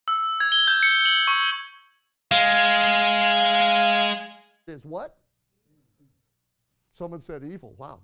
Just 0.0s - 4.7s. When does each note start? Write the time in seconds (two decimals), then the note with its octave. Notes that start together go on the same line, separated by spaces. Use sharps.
0.08 E6
0.40 G#6
0.52 G7
0.68 G6
0.83 C#7
1.06 F#7
1.27 C#6
2.32 G#3 F5